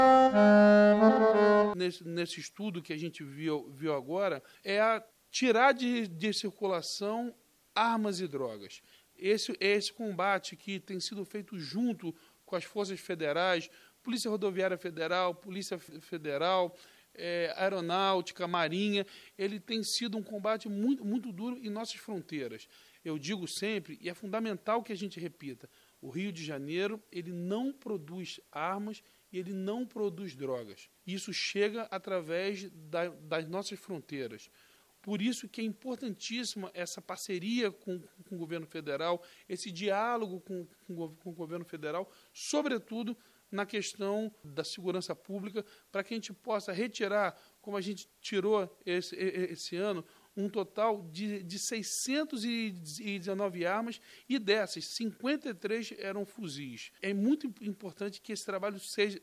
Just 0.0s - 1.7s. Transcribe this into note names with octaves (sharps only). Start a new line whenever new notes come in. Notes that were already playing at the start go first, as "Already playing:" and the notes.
Already playing: C4
G#3
A3
C4
A3
G#3